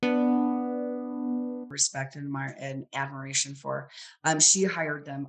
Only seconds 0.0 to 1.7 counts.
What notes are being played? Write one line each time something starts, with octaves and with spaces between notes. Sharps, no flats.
B3 D4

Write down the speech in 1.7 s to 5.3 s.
respect and, my, and admiration for, um, she hired them.